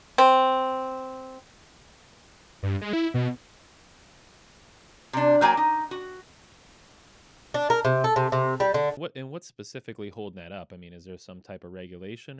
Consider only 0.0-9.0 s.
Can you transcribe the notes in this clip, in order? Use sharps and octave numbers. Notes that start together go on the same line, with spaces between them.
C4
G2
G#3
E4
B2
C3 D4
F#3 A#3 G5 G#5
D#4
F#4
D4
A#4
C3
A4
C3
C3
G3
D3